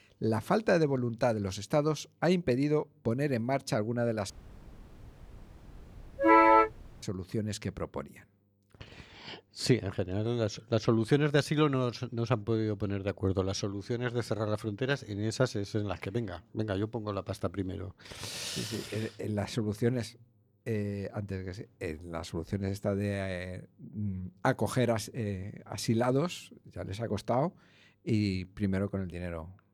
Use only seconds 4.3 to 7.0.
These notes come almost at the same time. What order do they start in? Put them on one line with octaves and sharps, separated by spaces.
C#5 E4 A4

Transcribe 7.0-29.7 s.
soluciones que proponían. Sí, en general las, las soluciones de asilo no, se han podido poner de acuerdo. Las soluciones de cerrar las fronteras, en esas es en las que venga, venga, yo pongo la pasta primero. Sí, sí, en- en las soluciones, eh, antes que se- en las soluciones esta de eh, acoger as- eh, asilados, ya les ha costado, y primero con el dinero